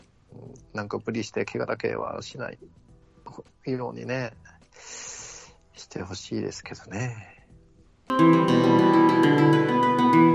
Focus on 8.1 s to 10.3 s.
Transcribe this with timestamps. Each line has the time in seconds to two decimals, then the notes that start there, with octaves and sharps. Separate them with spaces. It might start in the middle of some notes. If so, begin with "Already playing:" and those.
Already playing: C4 G4
8.19 E3
8.33 G3
8.48 B2
8.64 G3
8.79 B2
8.93 E4
9.09 E4
9.23 D3
9.38 E4
9.53 B4
9.69 B3
9.83 B4
9.98 B3
10.13 E3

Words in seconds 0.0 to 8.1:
なんか無理して怪我だけはしないようにね、してほしいですけどね。